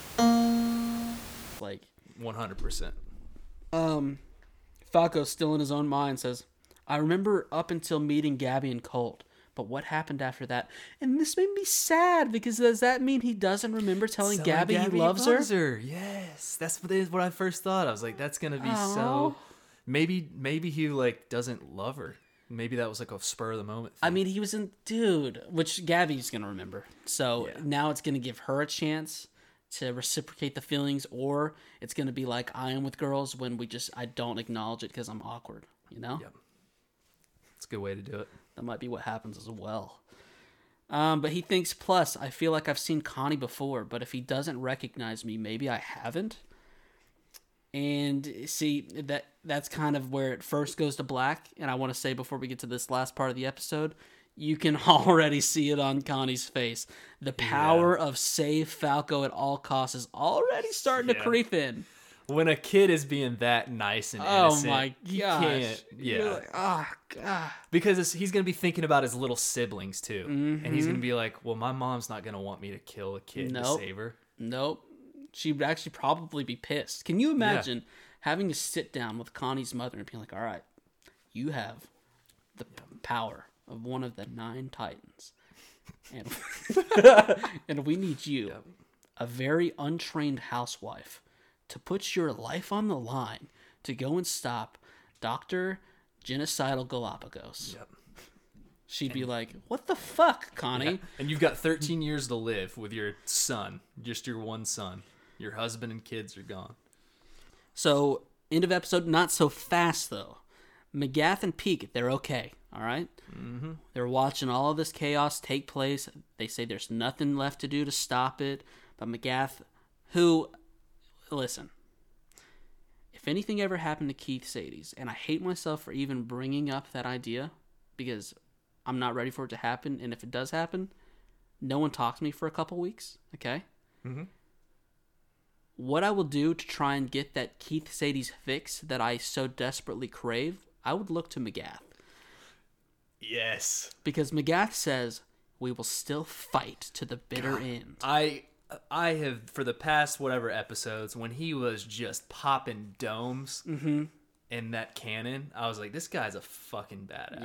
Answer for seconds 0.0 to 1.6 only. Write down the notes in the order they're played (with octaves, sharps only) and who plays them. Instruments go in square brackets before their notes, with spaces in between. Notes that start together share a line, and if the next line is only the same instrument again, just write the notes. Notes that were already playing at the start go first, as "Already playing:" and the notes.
[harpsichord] A#3